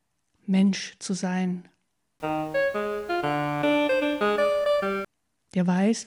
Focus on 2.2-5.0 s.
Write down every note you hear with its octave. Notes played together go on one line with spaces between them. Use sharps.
D#3
C#5
G#3
F4
D3
D4
C5
D4
G#3
D5
D5
G3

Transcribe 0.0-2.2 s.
Mensch zu sein,